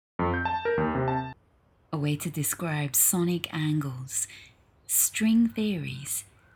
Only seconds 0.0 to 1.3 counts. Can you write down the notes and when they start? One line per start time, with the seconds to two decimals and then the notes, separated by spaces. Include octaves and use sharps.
0.19 F2
0.34 G6
0.45 A5
0.65 A#4
0.77 D#2
0.95 C3
1.08 A5